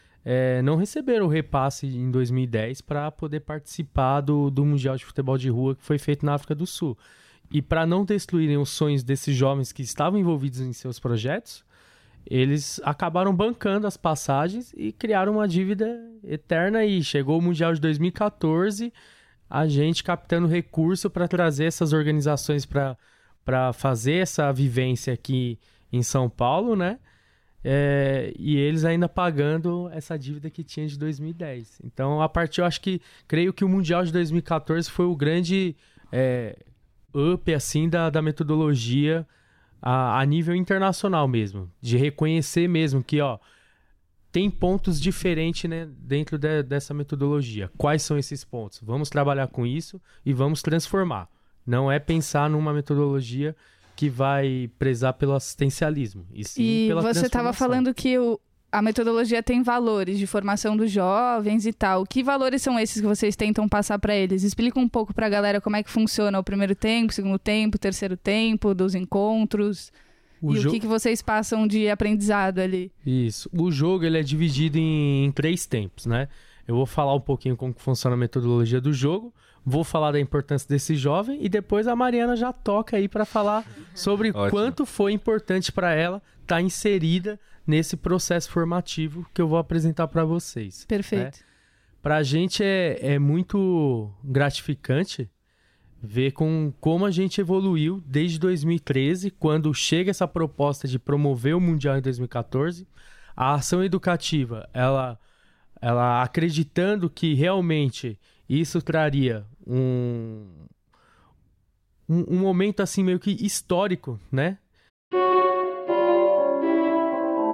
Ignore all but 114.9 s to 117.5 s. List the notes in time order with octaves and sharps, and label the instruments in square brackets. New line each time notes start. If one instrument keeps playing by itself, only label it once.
[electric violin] F#4 [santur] C#5
[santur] C#5
F5
[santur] G3 [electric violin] F4
[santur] G3
C#4
[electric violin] E4 [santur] G4
[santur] E4
C4
A3